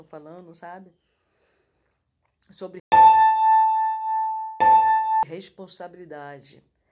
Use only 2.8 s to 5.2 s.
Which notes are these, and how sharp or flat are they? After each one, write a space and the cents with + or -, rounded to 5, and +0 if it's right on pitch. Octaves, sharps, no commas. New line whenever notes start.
A5 +0
A5 +0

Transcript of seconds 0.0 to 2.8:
falando, sabe? Sobre